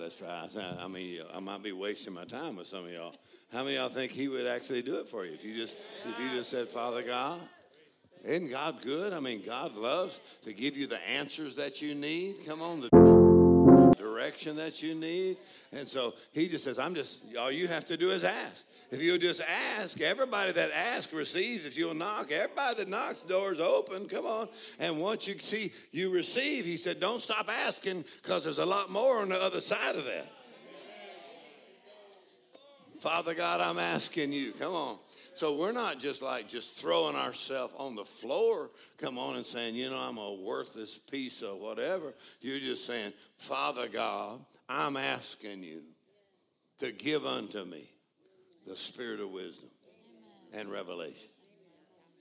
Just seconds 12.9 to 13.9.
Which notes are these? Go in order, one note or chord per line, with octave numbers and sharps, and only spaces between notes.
F2 C3 F3 A3
C#3 F#3 C4 F4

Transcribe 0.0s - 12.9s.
let's try. I mean, I might be wasting my time with some of y'all. How many y'all think He would actually do it for you if you just if you just said, Father God? Isn't God good? I mean, God loves to give you the answers that you need. Come on, the